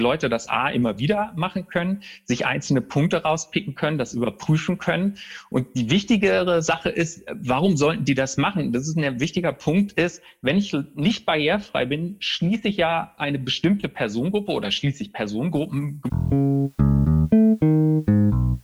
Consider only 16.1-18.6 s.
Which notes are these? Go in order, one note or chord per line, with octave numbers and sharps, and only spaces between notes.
E1
C#3
C#2
D#2
A3
D#3
G#2
B1